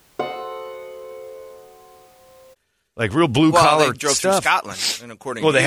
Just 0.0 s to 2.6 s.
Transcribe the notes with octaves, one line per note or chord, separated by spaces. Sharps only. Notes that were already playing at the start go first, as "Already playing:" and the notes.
F#4 A4 C5 D#5 F#5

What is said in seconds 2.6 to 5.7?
like real blue well, collar they drove stuff. through Scotland, and according Well, to they you.